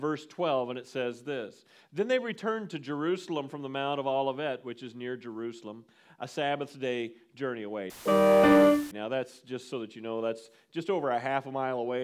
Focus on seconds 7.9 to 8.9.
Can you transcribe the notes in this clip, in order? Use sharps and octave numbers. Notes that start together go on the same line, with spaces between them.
D#3 G3 A#4 D5
D4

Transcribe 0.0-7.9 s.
verse 12. And it says this Then they returned to Jerusalem from the Mount of Olivet, which is near Jerusalem, a Sabbath day journey away.